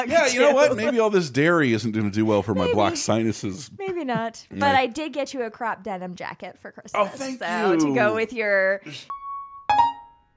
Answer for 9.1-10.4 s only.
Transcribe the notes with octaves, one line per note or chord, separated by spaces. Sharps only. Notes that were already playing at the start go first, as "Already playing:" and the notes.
Already playing: C#6
G#5
A#5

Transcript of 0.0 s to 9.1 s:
yeah, you know what? Maybe all this dairy isn't going to do well for my blocked sinuses. Maybe not. But Yeah. I did get you a crop denim jacket for Christmas. Oh, thank so you. to go with your